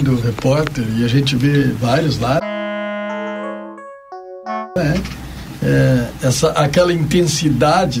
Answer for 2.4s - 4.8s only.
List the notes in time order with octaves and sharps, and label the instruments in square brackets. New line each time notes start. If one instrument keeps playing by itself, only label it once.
[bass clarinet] G#3 [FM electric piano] E4
[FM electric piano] A4
A4
C5
C#5
C#5
F#4
[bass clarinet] A3 [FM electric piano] F#4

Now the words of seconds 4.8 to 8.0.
né? É, essa, aquela intensidade